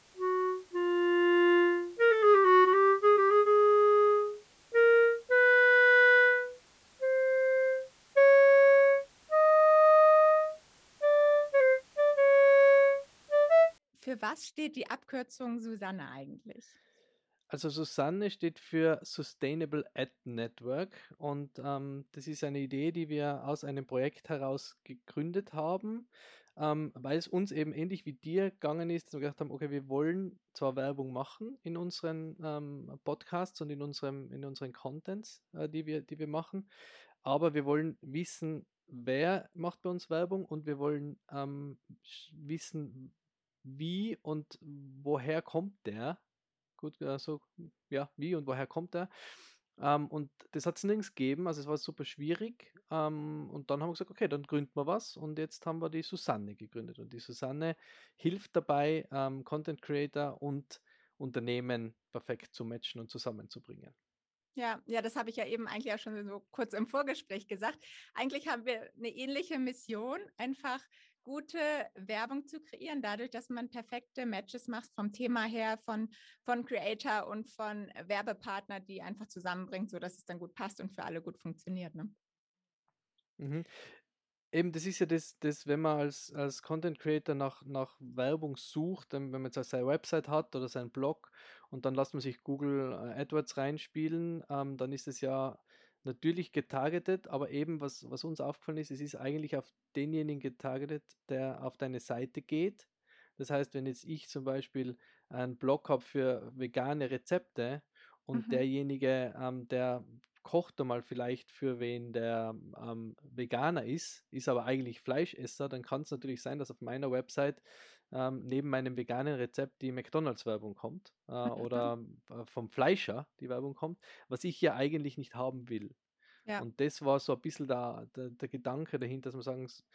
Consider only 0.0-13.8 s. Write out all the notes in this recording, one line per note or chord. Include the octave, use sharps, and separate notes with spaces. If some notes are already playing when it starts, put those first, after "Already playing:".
F#4
F4
A#4
A4
G#4
G4
F#4
F#4
G4
G#4
G4
G#4
G#4
A#4
B4
C5
C#5
D#5
D5
C#5
C5
D5
C#5
D5
E5